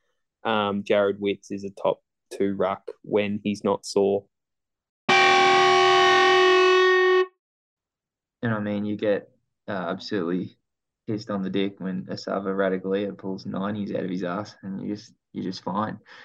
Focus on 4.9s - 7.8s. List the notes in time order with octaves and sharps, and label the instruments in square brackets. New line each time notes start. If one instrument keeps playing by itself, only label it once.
[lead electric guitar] F#4 G5